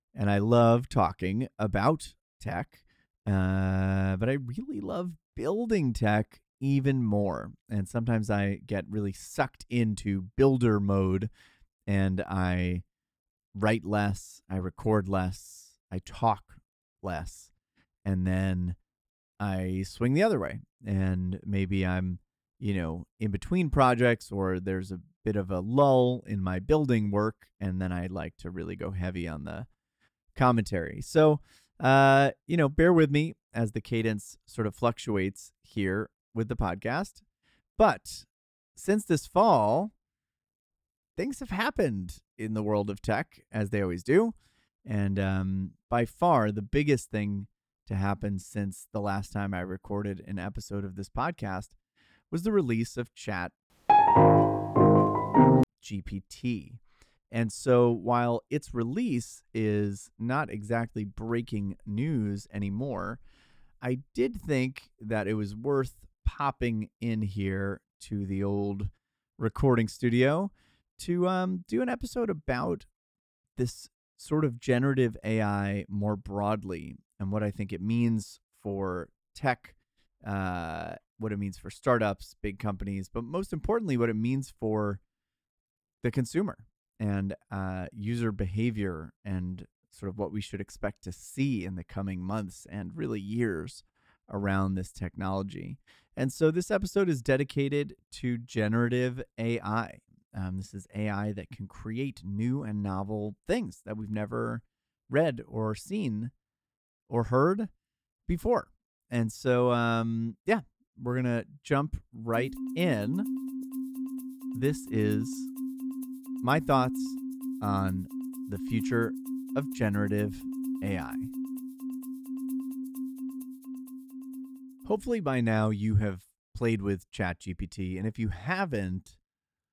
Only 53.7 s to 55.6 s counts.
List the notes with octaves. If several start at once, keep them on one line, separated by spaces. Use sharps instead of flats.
G#5
A5
A#5
G#1 G#2 D#3 B5
G#1 G#2 D#3 C6
C6
B5
E2 C3 D#3 A#5